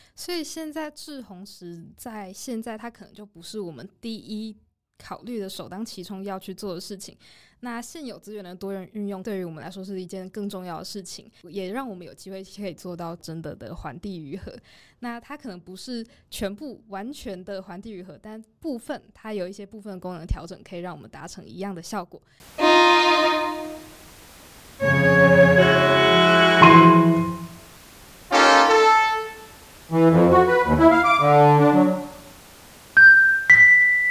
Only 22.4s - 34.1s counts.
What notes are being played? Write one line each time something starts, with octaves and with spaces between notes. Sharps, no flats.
D#4 F4
F2 C#3 C#5
G#3 E4 F#4
F3
E3 C6 D#7
A#3 C#4 D#4 F4 G4 A4
A4
E3
F2
F#4
B4
D#2
E4
F5
D6
D3
D4
F#3
G6
B6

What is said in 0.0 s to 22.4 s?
所以现在滞洪池在现在它可能就不是我们第一考虑的首当其冲要去做的事情。那现有资源的多元运用，对于我们来说是一件更重要的事情，也让我们有机会可以做到真的的环地愈合。那它可能不是全部完全的环地愈合，但部分它有一些部分功能调整，可以让我们达成一样的效果。